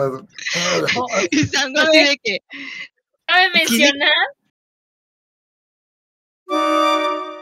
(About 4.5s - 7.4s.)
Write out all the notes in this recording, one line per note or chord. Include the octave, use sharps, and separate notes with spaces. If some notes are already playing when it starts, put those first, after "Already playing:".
D#4 F#4 D5 D6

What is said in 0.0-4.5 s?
y Sango así de que Cabe mencionar